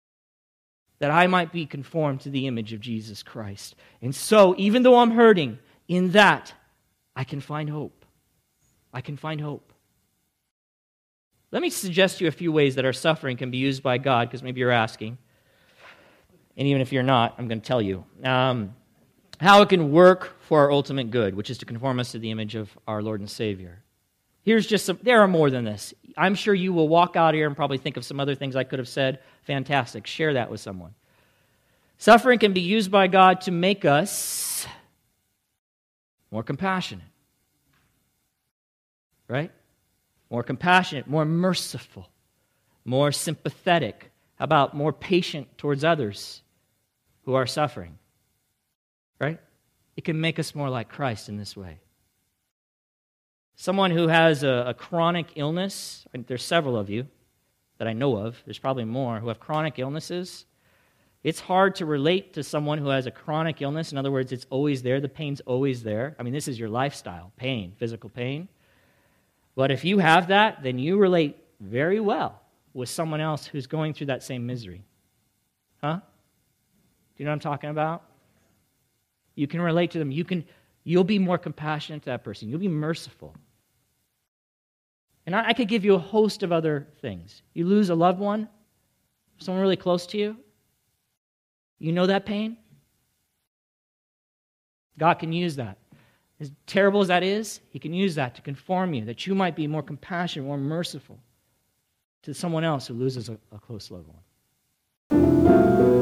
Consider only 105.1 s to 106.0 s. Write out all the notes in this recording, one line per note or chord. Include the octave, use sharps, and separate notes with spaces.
F1 E2 C3 F3 D4
E4
C2 B2 A3 F4
B2 B3